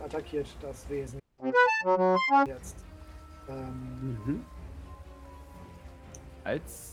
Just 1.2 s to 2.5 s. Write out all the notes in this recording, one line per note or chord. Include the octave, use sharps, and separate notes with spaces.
C3
B4
A5
F#3
F#3
C6
C#4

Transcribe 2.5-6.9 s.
jetzt. Ähm, mhm. Als